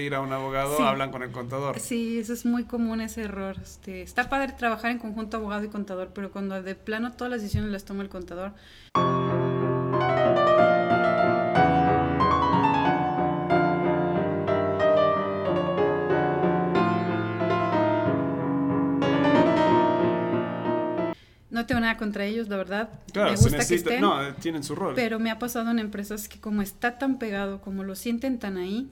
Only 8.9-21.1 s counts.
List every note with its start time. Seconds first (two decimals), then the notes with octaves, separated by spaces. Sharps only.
8.95 F2 C3 F3 C#6
9.27 F2 C3 F3
9.61 F2 C3 F3
9.93 F2 C3 F3 C6
10.01 F#5
10.09 E5
10.17 D#5
10.25 A#2 F3 C#5
10.36 D5
10.47 D#5
10.58 A#2 F3 F5
10.90 A#2 F3 F5
11.04 E5
11.18 F5
11.23 A#2 F3
11.55 E2 C#3 E3 F#5
11.87 E2 C#3 E3
12.20 E2 C#3 E3 C6
12.31 C#6
12.42 B5
12.52 E2 C#3 E3 A#5
12.63 A5
12.74 G#5
12.85 F2 D3 F3 F#5
13.17 F2 D3 F3
13.50 F2 D3 F3 F5
13.83 F2 D3 F3
14.15 G2 D#3
14.47 G2 D#3 E5
14.80 G2 D#3 D#5
14.97 D5
15.12 G2 D#3
15.45 F2 D3 F3 C#5
15.56 C#5
15.66 C#5
15.77 F2 D3 F3 G#4
16.10 F2 D3 F3 F#4
16.43 F2 D3 F3
16.75 A2 F3 F4
17.08 A2 F3
17.40 A2 F3 E4
17.50 F4
17.59 E4
17.72 A2 F3 D#4
18.05 F#2 C#3 E3
18.37 F#2 C#3 E3
18.69 F#2 C#3 E3
19.02 F#2 C#3 E3 C#4
19.13 D4
19.24 D4
19.35 A#2 F3 D#4
19.46 E4
19.56 D#4
19.67 A#2 F3 D#4
19.99 A#2 F3
20.33 A#2 F3
20.65 A#2 F3 D#4
20.97 F3 E4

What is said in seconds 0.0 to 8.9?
ir a un abogado, hablan con el contador. Sí, eso es muy común ese error. Este, está padre trabajar en conjunto abogado y contador, pero cuando de plano todas las decisiones las toma el contador,